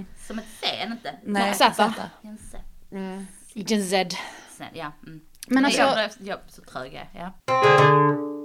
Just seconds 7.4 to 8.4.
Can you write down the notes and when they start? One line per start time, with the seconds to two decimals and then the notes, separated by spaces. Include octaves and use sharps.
7.48 C4
7.63 D3 G#4
7.78 D3